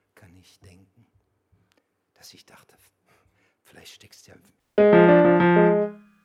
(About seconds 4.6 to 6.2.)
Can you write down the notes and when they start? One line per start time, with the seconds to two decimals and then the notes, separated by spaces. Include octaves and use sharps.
4.78 G#3
4.93 F3
5.08 D4
5.25 F3
5.40 F3
5.56 G#3